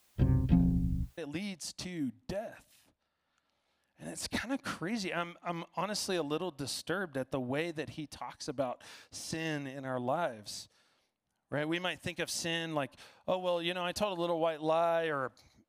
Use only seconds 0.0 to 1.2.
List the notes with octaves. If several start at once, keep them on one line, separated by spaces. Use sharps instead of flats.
D1 B1 F#2 C3
D1 B1 F3 C4